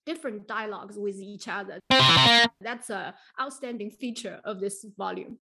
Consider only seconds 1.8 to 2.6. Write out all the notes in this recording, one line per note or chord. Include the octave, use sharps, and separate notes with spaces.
C4
C3
E3
C3
A#3